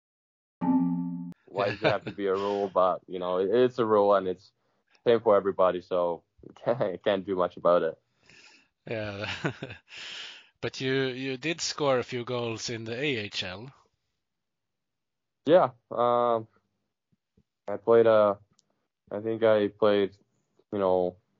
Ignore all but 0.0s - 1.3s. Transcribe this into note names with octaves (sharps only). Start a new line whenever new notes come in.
F3 B3 C4 A5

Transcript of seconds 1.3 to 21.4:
Why does it have to be a rule? But you know, it's a rule and it's same for everybody, so can't can't do much about it. Yeah, but you you did score a few goals in the AHL. Yeah, um, I played. Uh, I think I played, you know,